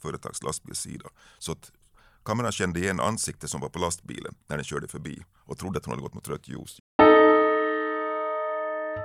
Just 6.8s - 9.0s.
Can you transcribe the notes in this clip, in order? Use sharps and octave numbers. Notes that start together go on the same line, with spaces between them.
D#4 A4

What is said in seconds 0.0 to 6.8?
företags lastbilssida. Så att Kameran kände igen ansiktet som var på lastbilen när den körde förbi och trodde att hon hade gått mot rött ljus.